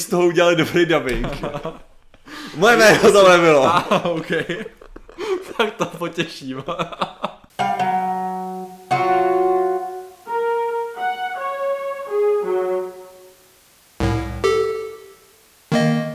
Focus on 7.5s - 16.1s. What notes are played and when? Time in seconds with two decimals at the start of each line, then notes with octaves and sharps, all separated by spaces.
7.59 G3 F5
7.79 F#3
8.91 F#3 F4 F#4
10.29 A#4
10.97 F#5
11.38 C#5
12.08 G#4
12.44 F#3
14.00 C2 A2
14.44 G4 A4
15.72 D#3 A#3 D#5